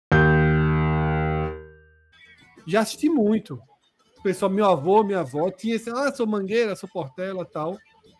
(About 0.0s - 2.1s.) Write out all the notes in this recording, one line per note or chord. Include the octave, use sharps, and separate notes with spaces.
D#2 G6